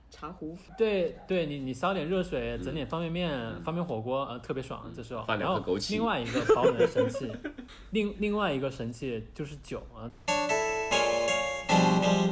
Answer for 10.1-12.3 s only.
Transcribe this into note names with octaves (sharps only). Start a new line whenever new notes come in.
D4 C#5
E4 A4
A#2 G#3 F4 C#5 F5 G#5
C#5 F5
B2 F3 G3 G#3 C4 D4
F3 G3 G#3